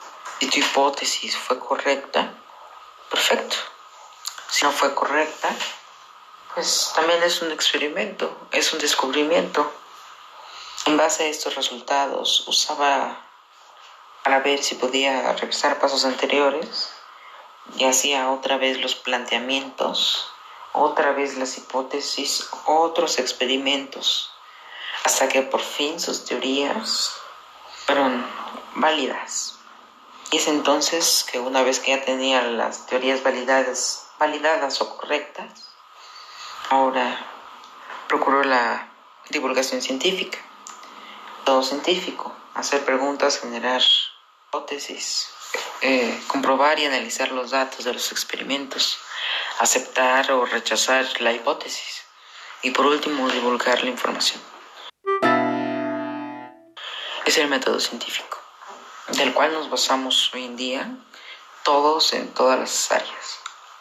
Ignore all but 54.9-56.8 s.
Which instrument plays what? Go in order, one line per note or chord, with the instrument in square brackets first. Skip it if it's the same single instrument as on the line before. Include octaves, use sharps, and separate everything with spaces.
[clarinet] G4
[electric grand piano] B2 F5 A6 [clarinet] D4 [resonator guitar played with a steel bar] E4 E5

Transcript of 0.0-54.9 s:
Si tu hipótesis fue correcta, perfecto. Si no fue correcta, pues también es un experimento, es un descubrimiento. En base a estos resultados, usaba para ver si podía revisar pasos anteriores y hacía otra vez los planteamientos, otra vez las hipótesis, otros experimentos, hasta que por fin sus teorías fueron válidas. Y es entonces que una vez que ya tenía las teorías validadas, validadas o correctas, ahora procuró la divulgación científica, todo científico, hacer preguntas, generar hipótesis, eh, comprobar y analizar los datos de los experimentos, aceptar o rechazar la hipótesis. Y por último divulgar la información.